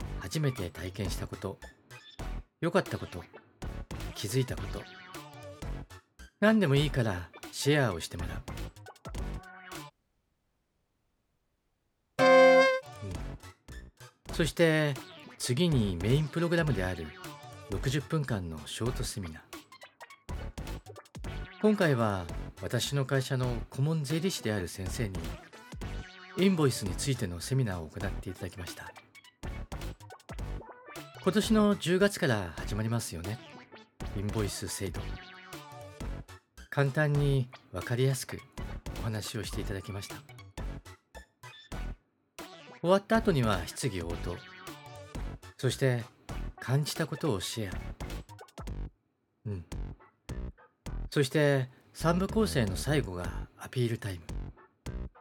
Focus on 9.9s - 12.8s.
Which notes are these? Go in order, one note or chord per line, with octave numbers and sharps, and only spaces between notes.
F3 C4 C5 F#5